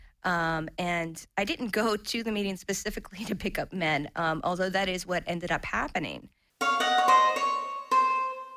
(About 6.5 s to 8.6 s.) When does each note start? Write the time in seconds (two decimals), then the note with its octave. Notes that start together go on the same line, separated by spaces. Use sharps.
6.61 C#5 F5
6.80 D#5 F#5
6.98 C#5
7.08 C5 D#5
7.36 C#5
7.91 C5